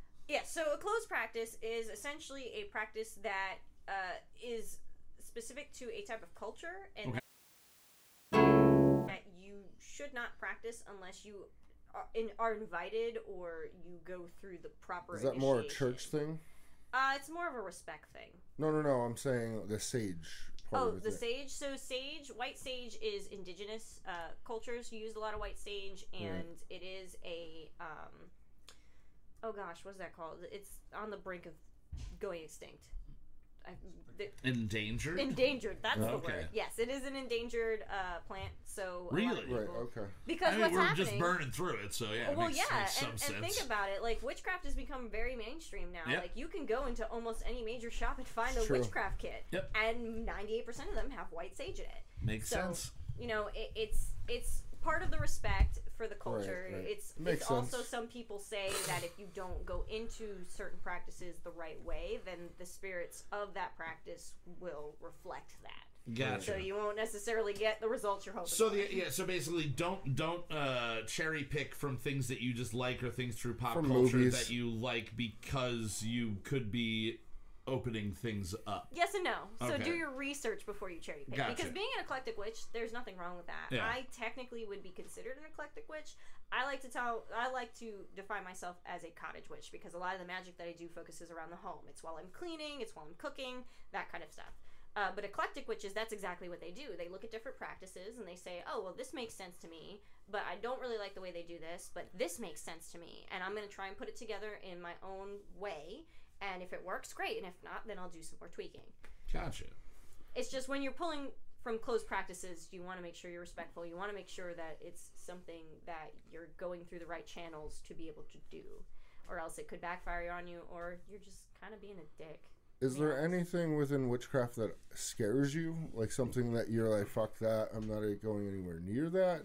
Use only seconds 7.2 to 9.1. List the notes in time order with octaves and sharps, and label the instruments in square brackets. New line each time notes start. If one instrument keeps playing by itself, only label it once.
[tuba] C#2 [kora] F#3 A3 E4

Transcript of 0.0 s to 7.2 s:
Yeah, so a closed practice is essentially a practice that uh, is specific to a type of culture and Okay.